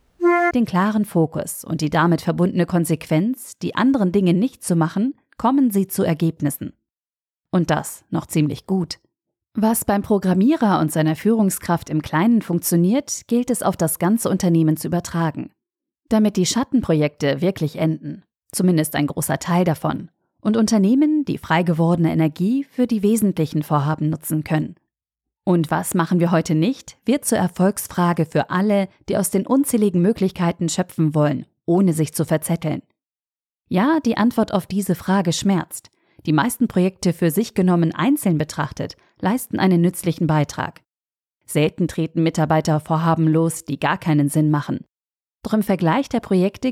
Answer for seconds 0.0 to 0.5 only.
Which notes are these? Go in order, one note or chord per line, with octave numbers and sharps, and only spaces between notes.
F4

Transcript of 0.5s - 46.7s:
den klaren Fokus und die damit verbundene Konsequenz, die anderen Dinge nicht zu machen, kommen sie zu Ergebnissen. Und das noch ziemlich gut. Was beim Programmierer und seiner Führungskraft im Kleinen funktioniert, gilt es auf das ganze Unternehmen zu übertragen damit die Schattenprojekte wirklich enden, zumindest ein großer Teil davon, und Unternehmen die frei gewordene Energie für die wesentlichen Vorhaben nutzen können. Und was machen wir heute nicht, wird zur Erfolgsfrage für alle, die aus den unzähligen Möglichkeiten schöpfen wollen, ohne sich zu verzetteln. Ja, die Antwort auf diese Frage schmerzt. Die meisten Projekte für sich genommen einzeln betrachtet leisten einen nützlichen Beitrag. Selten treten Mitarbeiter Vorhaben los, die gar keinen Sinn machen. Doch im Vergleich der Projekte